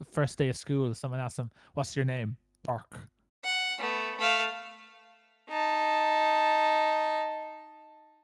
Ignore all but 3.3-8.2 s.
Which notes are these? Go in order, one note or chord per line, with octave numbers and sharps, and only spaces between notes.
F#5
A3 B3
A3 F5
D#4 A5